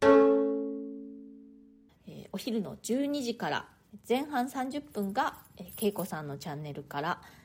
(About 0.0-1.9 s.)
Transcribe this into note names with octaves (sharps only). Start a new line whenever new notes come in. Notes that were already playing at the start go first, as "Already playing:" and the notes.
A3 C#4